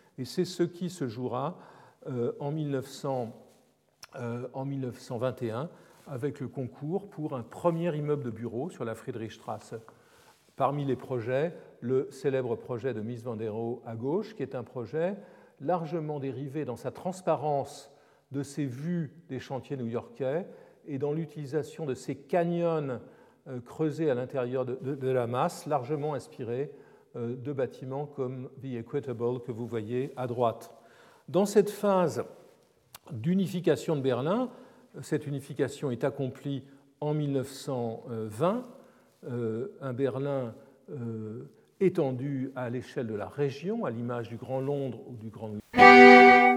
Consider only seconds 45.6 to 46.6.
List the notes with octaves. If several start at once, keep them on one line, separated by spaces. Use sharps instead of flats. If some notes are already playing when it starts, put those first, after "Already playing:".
B3 G4 F#5